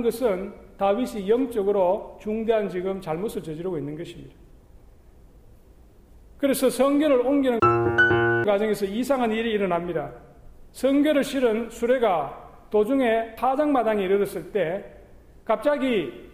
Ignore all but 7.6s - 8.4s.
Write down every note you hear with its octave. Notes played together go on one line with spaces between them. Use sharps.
A#2 E6
A#2
F#6
A#2